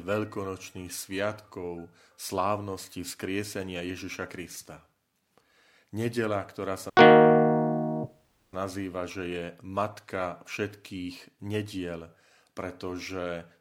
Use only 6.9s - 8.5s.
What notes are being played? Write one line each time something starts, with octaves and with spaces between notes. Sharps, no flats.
D#3 A#3 F#4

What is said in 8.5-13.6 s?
nazýva, že je matka všetkých nediel, pretože